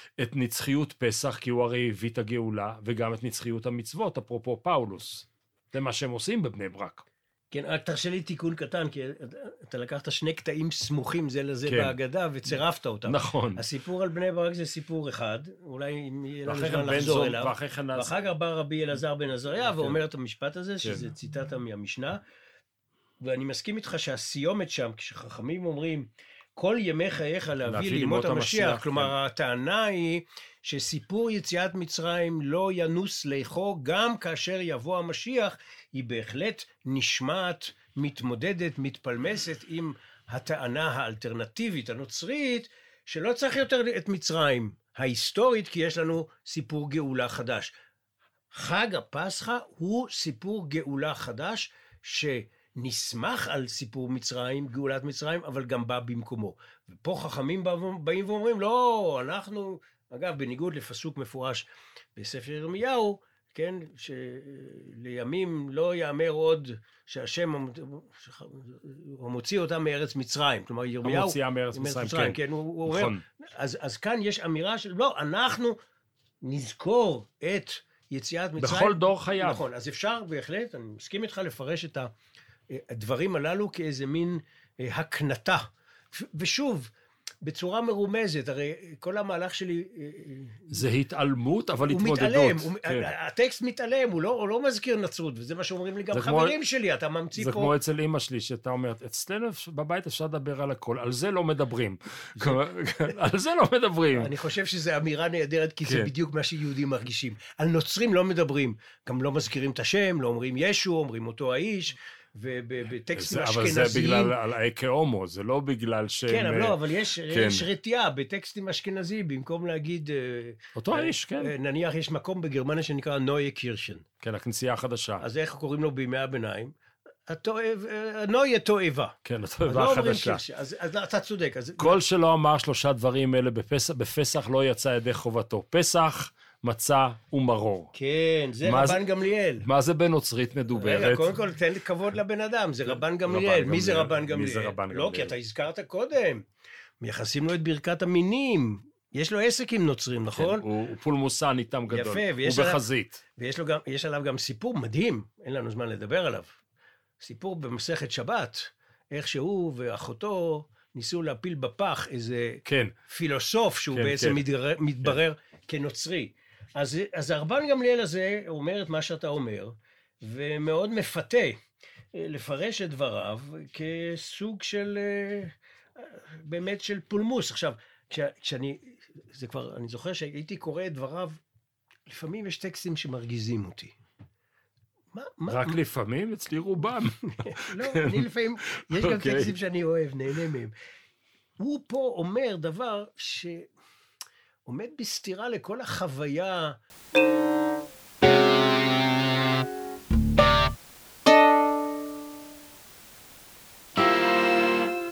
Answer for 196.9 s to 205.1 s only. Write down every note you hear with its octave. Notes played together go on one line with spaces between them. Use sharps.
D3 D#4 C5 D#7 E7
C3 G#3 C#4 F#4
D1 D2
C3 D5
D4 A4 D#5
G3 A#3 E4 F4 G4 C5 E6